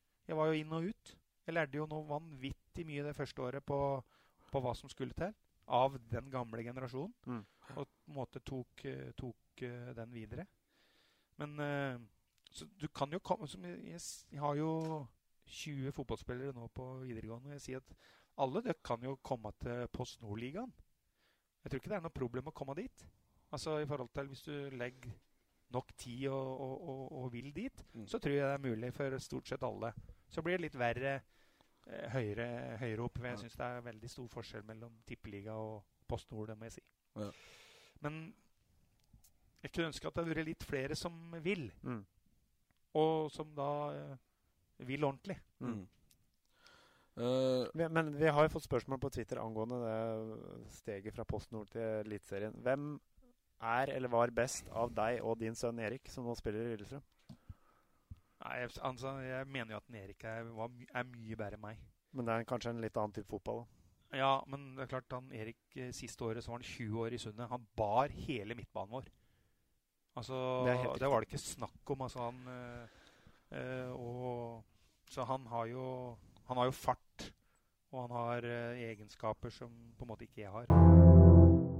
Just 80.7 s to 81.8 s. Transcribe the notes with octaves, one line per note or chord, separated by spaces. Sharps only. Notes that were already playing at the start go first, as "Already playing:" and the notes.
Already playing: F2 C3 E3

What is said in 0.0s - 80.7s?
jeg var jo inn og ut. Jeg lærte jo noe vanvittig mye det første året på, på hva som skulle til. Av den gamle generasjonen. Mm. Og på en måte tok, tok eh, den videre. Men eh, så du kan jo komme jeg, jeg har jo 20 fotballspillere nå på videregående, og jeg sier at alle dere kan jo komme til Post Nord-ligaen. Jeg tror ikke det er noe problem å komme dit. Altså i forhold til hvis du legger nok tid og, og, og, og vil dit, Mm. så tror jeg det er mulig for stort sett alle. Så blir det litt verre eh, høyere, høyere opp. Men Jeg syns det er veldig stor forskjell mellom tippeliga og Post Nord, det må jeg si. Ja. Men jeg kunne ønske at det hadde vært litt flere som vil, Mm. og som da eh, vil ordentlig. Mm. Uh, Vi- Men vi har jo fått spørsmål på Twitter angående det steget fra Post Nord til Eliteserien. Hvem er eller var best av deg og din sønn Erik, som nå spiller i Lillestrøm? Nei, altså, jeg mener jo at Erik er, er mye bedre enn meg. Men det er kanskje en litt annen type fotball? da. Ja, men det er klart han Erik eh, siste året så var han 20 år i Sundet. Han bar hele midtbanen vår. Altså, Det det, var det ikke snakk om. Altså, han, eh, og, så han har jo Han har jo fart, og han har øh, egenskaper som på en måte ikke jeg har.